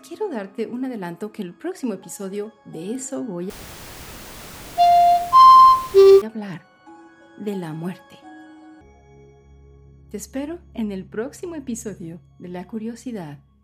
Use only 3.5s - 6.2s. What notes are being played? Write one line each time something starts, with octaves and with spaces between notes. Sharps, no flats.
F5
C6
G4